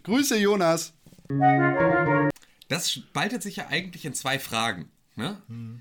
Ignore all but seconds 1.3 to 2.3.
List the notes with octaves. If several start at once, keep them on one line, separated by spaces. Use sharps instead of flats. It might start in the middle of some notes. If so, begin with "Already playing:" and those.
Already playing: C#3
D#5 F#5
F4
A#4 C#5
E3
D#3 F4
D3 A#4 C#5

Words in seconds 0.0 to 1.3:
Grüße, Jonas!